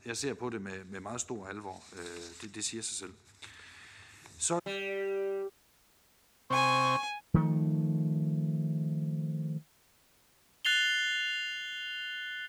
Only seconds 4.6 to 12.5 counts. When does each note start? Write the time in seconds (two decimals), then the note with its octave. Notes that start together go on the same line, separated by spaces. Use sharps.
4.66 G3
6.50 C3 C4 G#5 C#6
7.34 D#3 F3 A3
10.65 F#6 A6 C7 F7 G7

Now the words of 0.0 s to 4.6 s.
Jeg ser på det med, med meget stor alvor. Øh, det, det siger sig selv. Så